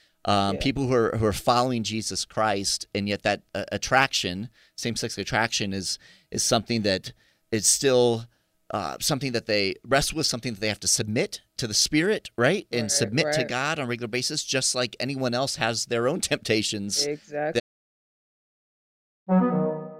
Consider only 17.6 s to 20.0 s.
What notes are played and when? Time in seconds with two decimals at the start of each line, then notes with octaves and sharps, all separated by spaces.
19.29 F#3
19.40 B3
19.51 D#3